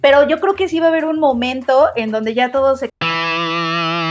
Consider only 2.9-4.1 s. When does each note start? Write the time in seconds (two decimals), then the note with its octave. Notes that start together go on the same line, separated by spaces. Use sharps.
3.02 E3